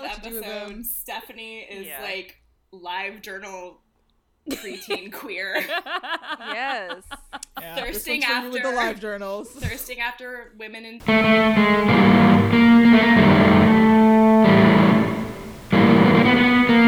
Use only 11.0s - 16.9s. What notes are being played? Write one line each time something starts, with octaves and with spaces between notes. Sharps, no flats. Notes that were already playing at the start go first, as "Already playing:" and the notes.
A3
A3
G#3
G#2 E3 G3 A#3
A#3
A#3
A3
A#3
F#2 D#3 G3 A3
A2 E3 G3
A2 E3 G3 A#3
B3
A#3
B3
B3
A#3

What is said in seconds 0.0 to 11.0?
of what to do with episode: Stephanie is Yeah. like live journal preteen queer. yes. Yeah, Thirsting this one's for you with the live journals. thirsting after women in